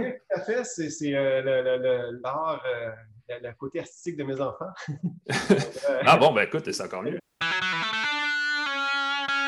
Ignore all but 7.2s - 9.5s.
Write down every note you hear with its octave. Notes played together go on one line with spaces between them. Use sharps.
E3
F#3
F#3
E3
A3
A3
D4
C#4
C#4